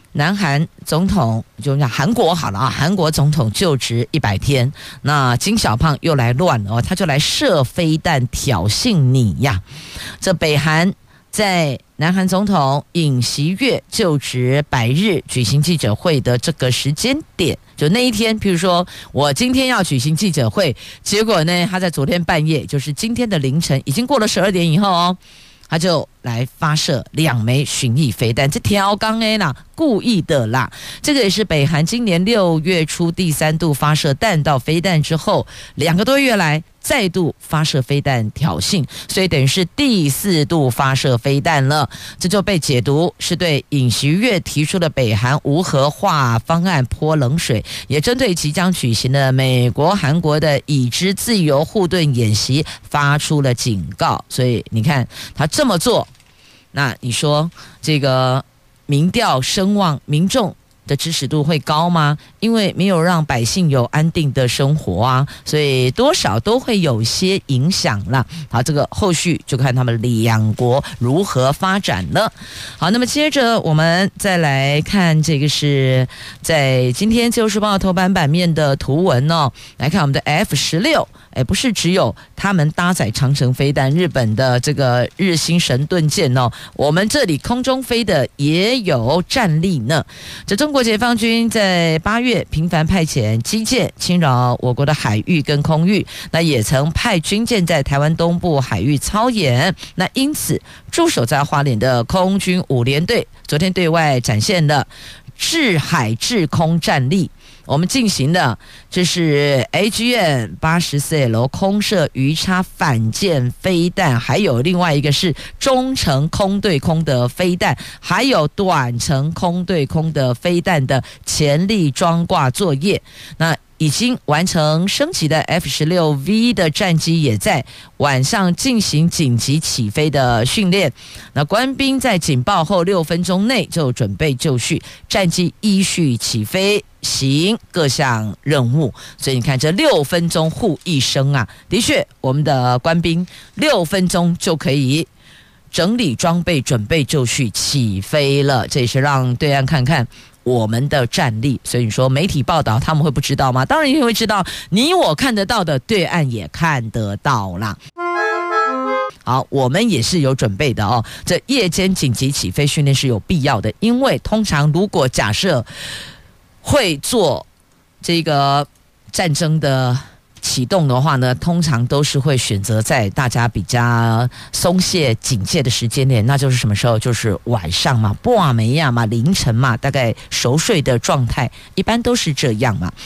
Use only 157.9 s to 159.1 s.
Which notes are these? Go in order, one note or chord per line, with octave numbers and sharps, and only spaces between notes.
F4
A4 E5 G#5
F4
A4 E5 G#5
C4
G#4 C5